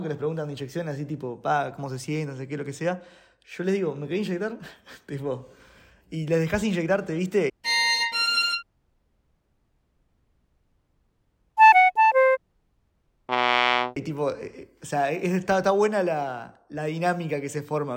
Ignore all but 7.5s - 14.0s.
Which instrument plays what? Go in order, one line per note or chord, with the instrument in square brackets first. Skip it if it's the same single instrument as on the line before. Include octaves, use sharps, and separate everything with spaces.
[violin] A#5 C7
F6
[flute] A5
F#5
A5
C5
[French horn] B2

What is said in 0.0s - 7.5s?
Que les preguntan de inyecciones así tipo, pa, ¿cómo se siente? No sé qué, lo que sea. Yo les digo, ¿me querés inyectar? tipo, y les dejas inyectarte, ¿viste?